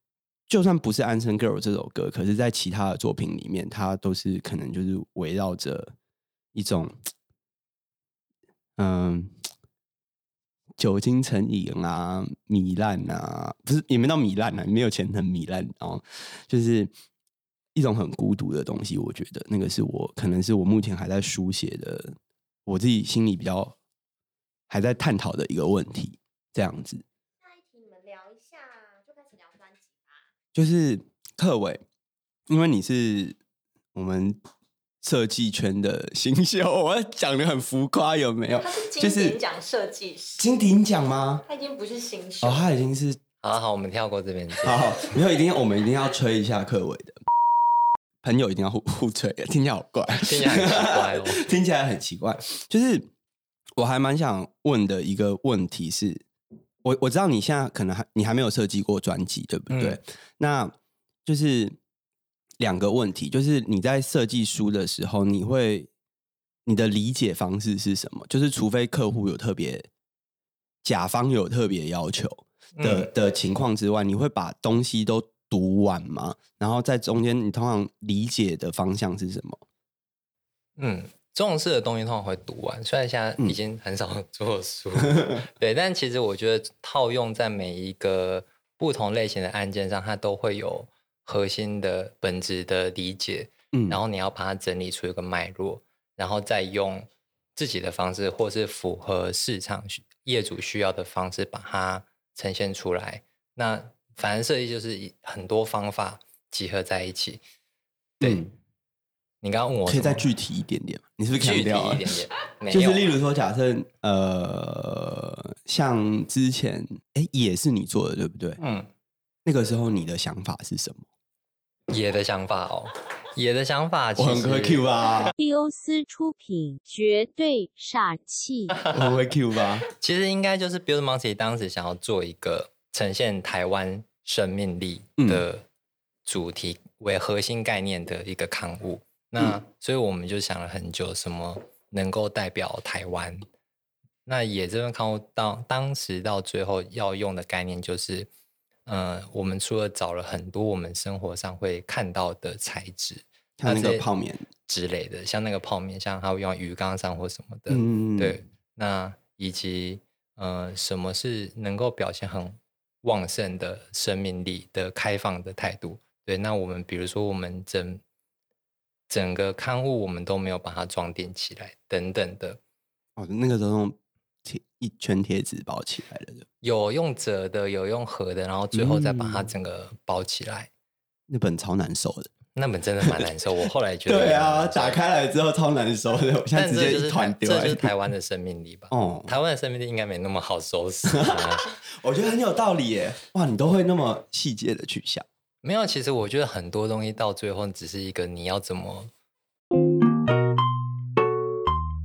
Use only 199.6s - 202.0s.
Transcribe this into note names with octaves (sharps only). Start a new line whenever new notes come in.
D#3 C4 F4
D#2 A#3
B2 F#4 A#4 D#5
C6
F#4 A4 C#5
D#2 C6